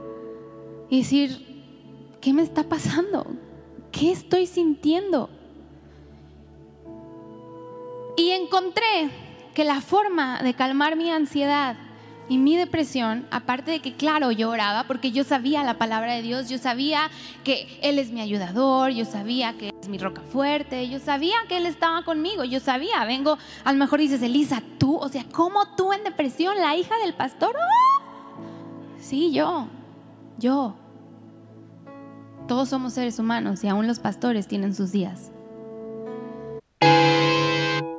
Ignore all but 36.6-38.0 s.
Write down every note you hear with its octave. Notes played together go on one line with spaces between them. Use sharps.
D3 E4 G#4 B4 C5 G#5